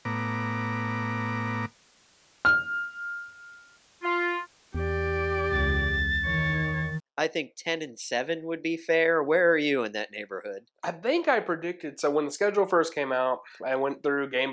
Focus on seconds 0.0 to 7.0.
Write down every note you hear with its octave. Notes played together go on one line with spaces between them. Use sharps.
A2 B3 A#5 D6
F6
F4
E2 G4 D5
C#2 A6
D#3 C#5